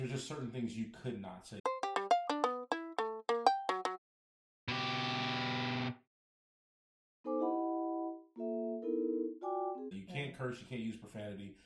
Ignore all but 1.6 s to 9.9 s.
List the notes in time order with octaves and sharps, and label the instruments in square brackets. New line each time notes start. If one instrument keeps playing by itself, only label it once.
[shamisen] C5
G4
G3
F5
D4
B3
E4
A3
A#3
G5
F#3
F#3
[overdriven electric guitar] B2 G4
[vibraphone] B3 D#4 A4 C5 G#5 D6
E4 G4 D#5 F#5 B5
A#3 F4 A4 E5
B3 D#4 E4 A4 A#4
F4 F#4 D5 G5 G#5 D6
C4 G#4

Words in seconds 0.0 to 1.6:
There's just certain things you could not say.